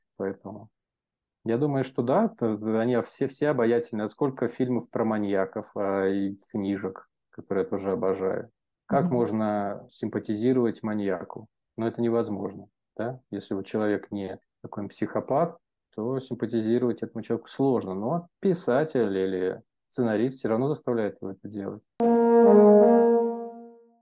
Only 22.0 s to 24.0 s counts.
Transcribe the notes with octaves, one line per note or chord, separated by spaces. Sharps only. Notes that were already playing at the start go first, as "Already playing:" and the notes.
Already playing: A#3
G#3
A#3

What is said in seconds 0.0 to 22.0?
Поэтому я думаю, что да, они все, все обаятельны. А сколько фильмов про маньяков а, и книжек, которые я тоже обожаю. Как mm-hmm. можно симпатизировать маньяку? Но это невозможно. Да? Если вот человек не такой психопат, то симпатизировать этому человеку сложно. Но писатель или сценарист все равно заставляет его это делать.